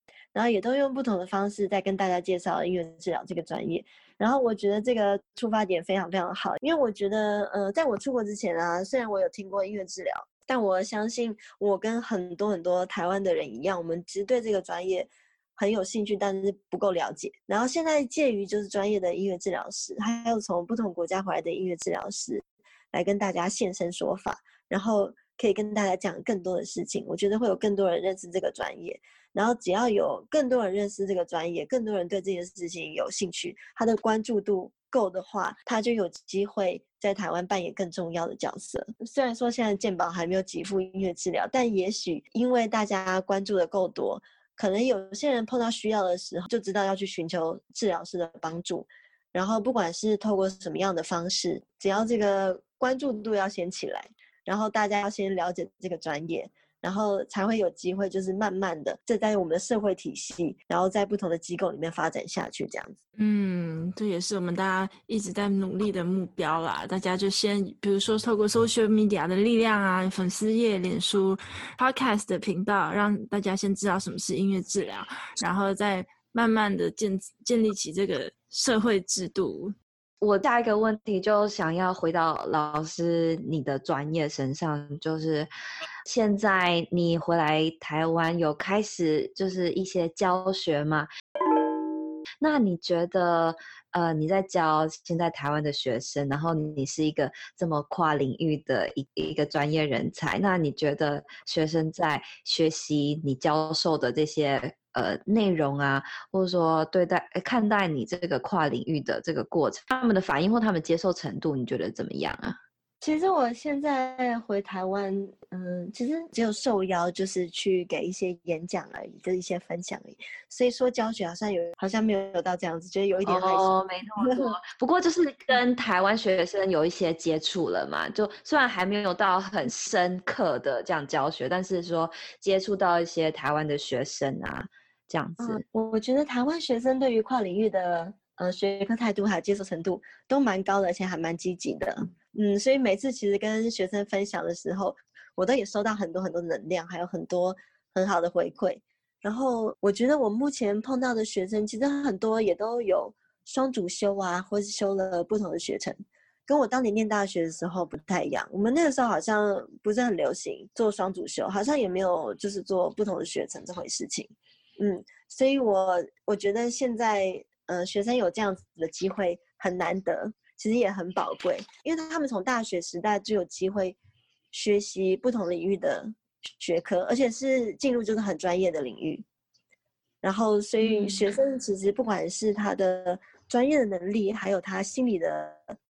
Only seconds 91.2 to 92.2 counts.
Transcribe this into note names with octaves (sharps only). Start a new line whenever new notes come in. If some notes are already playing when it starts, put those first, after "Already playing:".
D5
F#4
D#4
A#4
D5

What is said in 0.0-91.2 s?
然后也都用不同的方式在跟大家介绍音乐治疗这个专业。然后我觉得这个出发点非常非常好，因为我觉得，呃，在我出国之前啊，虽然我有听过音乐治疗，但我相信我跟很多很多台湾的人一样，我们其实对这个专业很有兴趣，但是不够了解。然后现在介于就是专业的音乐治疗师，还有从不同国家回来的音乐治疗师，来跟大家现身说法，然后可以跟大家讲更多的事情。我觉得会有更多人认识这个专业。然后只要有更多人认识这个专业，更多人对这件事情有兴趣，他的关注度够的话，他就有机会在台湾扮演更重要的角色。虽然说现在健保还没有给付音乐治疗，但也许因为大家关注的够多，可能有些人碰到需要的时候，就知道要去寻求治疗师的帮助。然后不管是透过什么样的方式，只要这个关注度要先起来，然后大家要先了解这个专业。然后才会有机会，就是慢慢的，这在我们的社会体系，然后在不同的机构里面发展下去，这样子。嗯，这也是我们大家一直在努力的目标啦。大家就先，比如说透过 social media 的力量啊，粉丝页、脸书、podcast 的频道，让大家先知道什么是音乐治疗，然后再慢慢的建建立起这个社会制度。我下一个问题就想要回到老师你的专业身上，就是现在你回来台湾有开始就是一些教学吗？